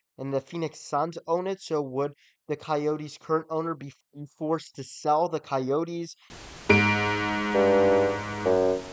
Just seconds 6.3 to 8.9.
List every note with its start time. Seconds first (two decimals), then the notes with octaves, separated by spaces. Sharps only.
6.69 G#2 D7
7.54 G2
8.46 F#2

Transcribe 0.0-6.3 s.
and the Phoenix Suns own it. So would the Coyotes' current owner be forced to sell the Coyotes?